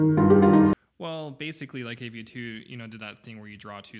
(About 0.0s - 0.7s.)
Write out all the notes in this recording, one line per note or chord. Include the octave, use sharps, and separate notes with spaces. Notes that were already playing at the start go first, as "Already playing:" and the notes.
Already playing: D#3
G2 F4
G4
D#3 F4
D#4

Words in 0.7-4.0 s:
"Well, basically, like if you two, you know, did that thing where you draw two